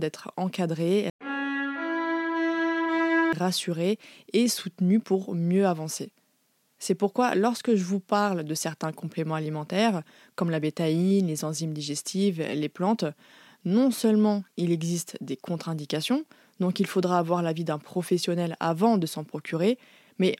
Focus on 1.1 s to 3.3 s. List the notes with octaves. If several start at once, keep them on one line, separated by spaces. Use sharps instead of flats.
C#4
E4
E4
E4